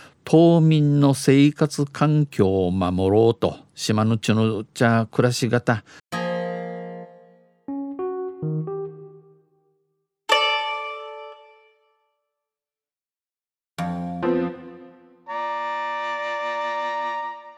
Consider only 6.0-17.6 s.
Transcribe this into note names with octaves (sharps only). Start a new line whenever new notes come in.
F3 A#3 G#4 D#5
C#4
F#4
D#3
G4
A4 D5
F2
F3 B3 C4
D5 A#5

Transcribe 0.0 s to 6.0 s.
島民の生活環境を守ろうと島の地の茶暮らし方